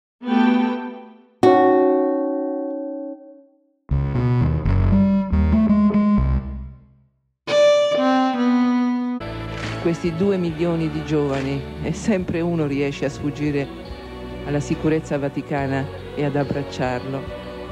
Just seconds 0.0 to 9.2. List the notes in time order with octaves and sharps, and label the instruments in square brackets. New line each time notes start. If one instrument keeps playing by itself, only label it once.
[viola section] A3 B3 F#4 G4 G5 A5
[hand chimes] C#4 D#4 C#5 [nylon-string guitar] F#4
[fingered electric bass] C#2
B2
D#2
F#1
G3
D#2
A3
G#3
G#3
C2
[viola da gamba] D5
C4
B3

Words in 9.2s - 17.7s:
Questi due milioni di giovani, e sempre uno riesce a sfuggire alla sicurezza vaticana e ad abbracciarlo,